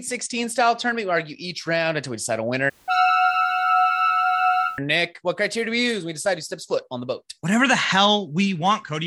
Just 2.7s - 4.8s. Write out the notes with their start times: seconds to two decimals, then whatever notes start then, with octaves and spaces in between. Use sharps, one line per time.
2.88 F#5 E6 F6